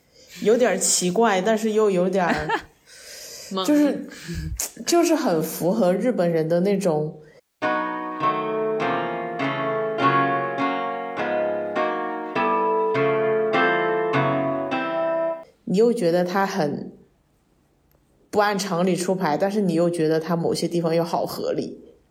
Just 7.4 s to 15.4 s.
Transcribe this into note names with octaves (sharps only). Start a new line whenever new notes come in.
F#3 B3 D#4 F#4 B4
D#3 F#3 A3
E2 C3 F3 A#3 C#4
C#3 E3 A3 C#4
C#3 F#3 A#3 C#4 F4
F#3 A#3 C#4
G#2 F3 G#3 B3
F#3 A#3 D#4 F#4
G3 B3 E4 A4
C#3 F3 A3
E3 G3 C4 F4 A4
F#2 C#3 F#3 B3 E4
E3 G3 C4 E4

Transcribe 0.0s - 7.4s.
有点奇怪，但是又有点儿，就是就是很符合日本人的那种，